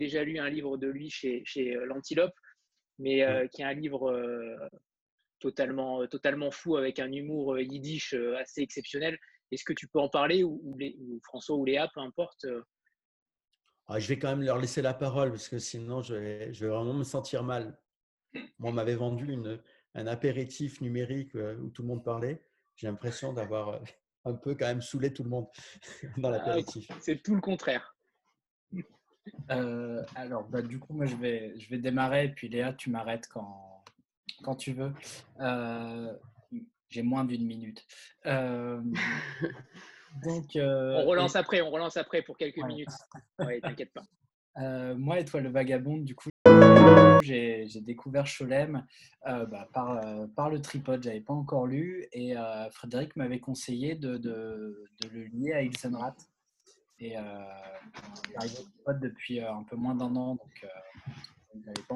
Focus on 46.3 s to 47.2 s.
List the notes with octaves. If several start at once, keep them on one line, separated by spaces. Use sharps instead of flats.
A2 E3 B4
C#5
G#2 E3 C#5
B4
C#5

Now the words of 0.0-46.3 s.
déjà lu un livre de lui chez, chez euh, l'Antilope, mais qui est un livre totalement, euh, totalement fou avec un humour euh, yiddish euh, assez exceptionnel. Est-ce que tu peux en parler ou, François ou Léa, peu importe ah, Je vais quand même leur laisser la parole parce que sinon je vais, je vais vraiment me sentir mal. Moi, on m'avait vendu une, un apéritif numérique où tout le monde parlait. J'ai l'impression d'avoir un peu quand même saoulé tout le monde dans ah, l'apéritif. C'est tout le contraire. alors, bah, du coup, moi, je vais, je vais démarrer et puis Léa, tu m'arrêtes quand, quand tu veux. Euh, j'ai moins d'une minute. Euh, donc, euh, on relance après, on relance après pour quelques minutes. Ouais, t'inquiète pas. Euh, moi, Étoile Vagabonde, du coup,